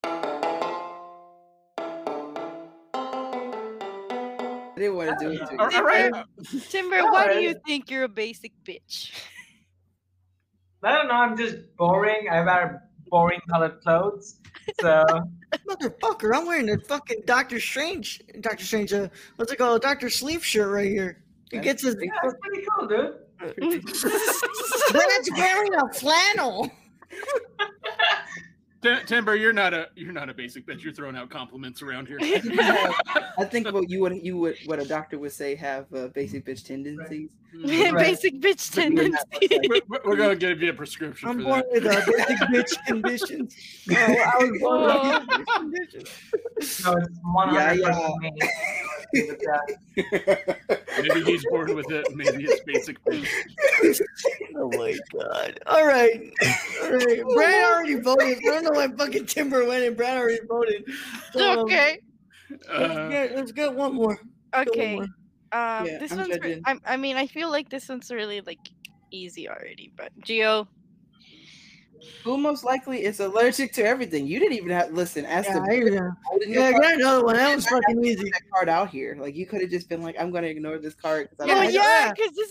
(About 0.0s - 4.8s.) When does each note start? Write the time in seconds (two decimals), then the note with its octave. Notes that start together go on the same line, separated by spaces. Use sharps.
0.04 E3
0.23 D3
0.43 E3
0.62 F3
1.78 E3
2.07 D3
2.36 E3
2.94 C4
3.13 C4
3.33 B3
3.52 A3
3.81 G3
4.10 B3
4.39 B3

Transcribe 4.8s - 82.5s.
didn't want to do it to you. All all right. do you- Timber, why do you think you're a basic bitch? I don't know. I'm just boring. I wear boring colored clothes. So Motherfucker, I'm wearing a fucking Doctor Strange, Doctor Strange, uh, what's it called? Doctor Sleep shirt right here. He gets his. yeah, it's pretty cool, dude. Brad's wearing a flannel. Tim- Timber, you're not a you're not a basic bitch. You're throwing out compliments around here. I think what you would you would what a doctor would say have uh, basic bitch tendencies. basic bitch But tendency. we're, we're- we're gonna give you a prescription I'm for born that. with uh, basic bitch conditions. Oh, I was born with basic bitch conditions. No, it's 100 Yeah, me. Maybe he's born with it. Maybe it's basic bitch. Oh my god! All right, all right. Brad already voted. I don't know why fucking Timber went and Brad already voted. So, um, okay, Let's Uh, get, let's get one more. Get one okay. more. Um, Yeah, this I'm one's. Re- I, I mean, I feel like this one's really like easy already. But Gio, Who most likely is allergic to everything? You didn't even have listen. Ask Yeah, the I hear Yeah, your get another one. That was card, fucking easy. that card out here. Like you could have just been like, I'm gonna ignore this card. 'cause I oh don't like yeah, Yeah. because this